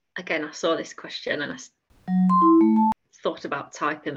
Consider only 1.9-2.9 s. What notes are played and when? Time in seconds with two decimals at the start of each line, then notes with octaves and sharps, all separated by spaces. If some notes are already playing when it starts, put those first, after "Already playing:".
2.08 F#3
2.30 C6
2.42 E4
2.61 A3
2.76 A5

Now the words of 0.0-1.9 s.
Again, I saw this question and I